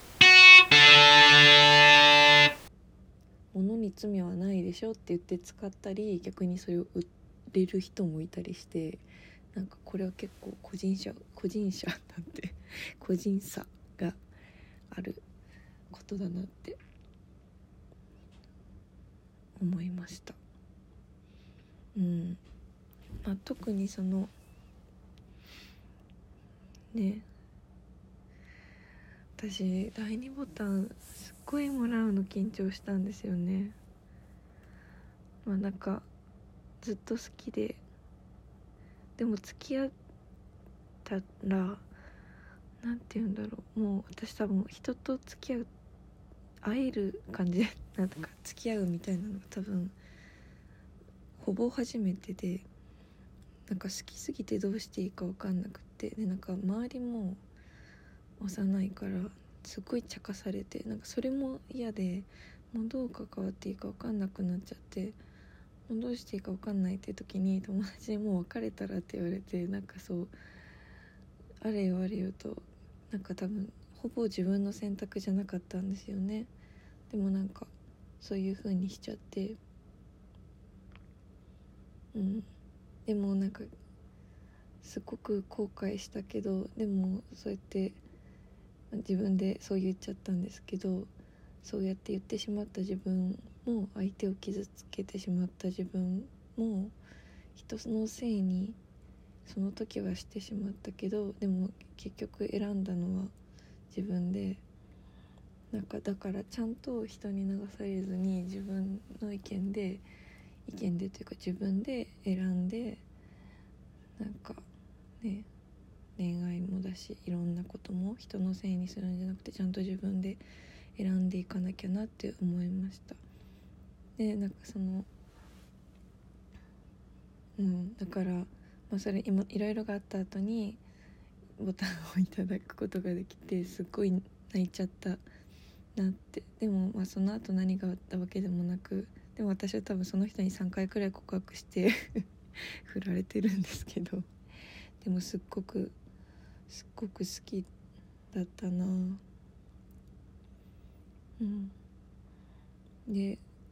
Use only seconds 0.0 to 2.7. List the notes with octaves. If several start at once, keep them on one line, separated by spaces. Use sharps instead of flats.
F#4
D4 A4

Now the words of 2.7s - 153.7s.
物に罪はないでしょって言って使ったり逆にそれを売れる人もいたりしてなんかこれは結構個人差個人差なんて個人差があることだなって思いました。うん。まあ特にそのね。私第2ボタンすっごいもらうの緊張したんですよね。まあなんかずっと好きで。でも付き合ったら何て言うんだろう。もう私多分人と付き合う会える感じなんとか付き合うみたいなのが多分ほぼ初めてでなんか好きすぎてどうしていいか分かんなくって。でなんか周りも幼いからすごい茶化されてなんかそれも嫌でもうどう関わっていいか分かんなくなっちゃって。どうしていいか分かんないっていう時に友達にもう別れたらって言われてなんかそうあれよあれよとなんか多分ほぼ自分の選択じゃなかったんですよね。でもなんかそういう風にしちゃって。うん。でもなんかすごく後悔したけどでもそうやって自分でそう言っちゃったんですけどそうやって言ってしまった自分も相手を傷つけてしまった自分も人のせいにその時はしてしまったけどでも結局選んだのは自分で。なんかだからちゃんと人に流されずに自分の意見で意見でというか自分で選んでなんかね恋愛もだしいろんなことも人のせいにするんじゃなくてちゃんと自分で選んでいかなきゃなって思いました。でなんかそのうんだから、まあ、それ今いろいろがあった後にボタンをいただくことができてすっごい泣いちゃったなって。でもまあその後何があったわけでもなくでも私は多分その人に3回くらい告白して 振られてるんですけど。でもすっごくすっごく好きだったな。うん。で